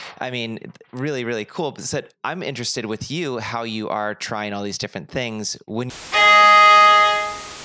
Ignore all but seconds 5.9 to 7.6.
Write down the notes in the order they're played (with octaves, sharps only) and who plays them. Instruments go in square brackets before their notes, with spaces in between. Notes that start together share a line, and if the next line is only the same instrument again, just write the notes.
[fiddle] G#4 D#5